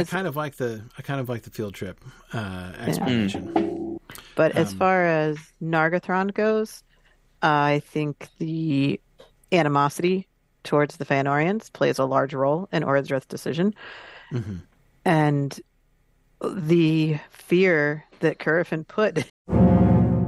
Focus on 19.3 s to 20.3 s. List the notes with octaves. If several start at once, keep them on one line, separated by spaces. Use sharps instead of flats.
D#2 G#2 B2 F3 F#3